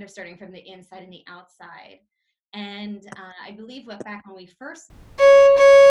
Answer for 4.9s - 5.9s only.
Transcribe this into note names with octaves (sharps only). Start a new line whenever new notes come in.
C#5
C#5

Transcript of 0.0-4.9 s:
of starting from the inside and the outside. And uh, I believe what back when we first